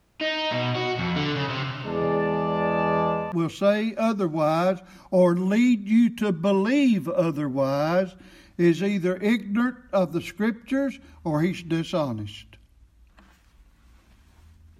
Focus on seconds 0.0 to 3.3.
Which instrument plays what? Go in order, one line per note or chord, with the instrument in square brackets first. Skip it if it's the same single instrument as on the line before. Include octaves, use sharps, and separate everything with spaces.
[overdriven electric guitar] D#4
B2
F#4
F2
D3
C#3
C3
[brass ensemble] E2 G#3 G#4 D5 A5